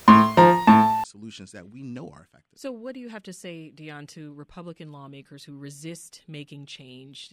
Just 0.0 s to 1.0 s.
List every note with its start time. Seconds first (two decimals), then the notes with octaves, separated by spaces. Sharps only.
0.08 A2 C6
0.37 F3 A#5
0.67 A2 A5